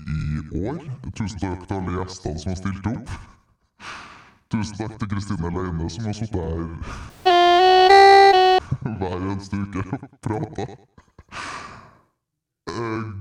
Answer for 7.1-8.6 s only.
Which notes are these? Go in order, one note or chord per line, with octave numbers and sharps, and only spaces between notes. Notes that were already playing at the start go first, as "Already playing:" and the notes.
F#4
F4
F#4
G4
F#4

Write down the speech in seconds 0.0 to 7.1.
i år. Tusen takk til alle gjestene som har stilt opp. Tusen takk til Kristine Leine som har sittet her